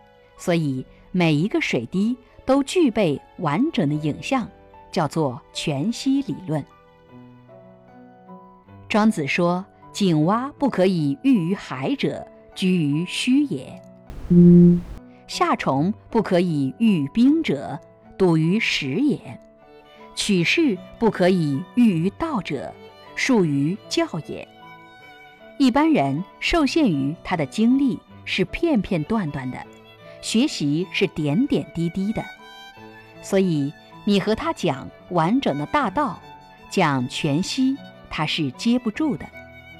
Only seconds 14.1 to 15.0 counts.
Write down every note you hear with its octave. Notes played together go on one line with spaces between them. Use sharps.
F3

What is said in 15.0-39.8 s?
夏虫不可以喻冰者，笃于实也；取士不可以喻于道者。”术于教也。一般人受限于他的经历是片片段段的，学习是点点滴滴的，所以你和他讲完整的大道，讲全息，他是接不住的；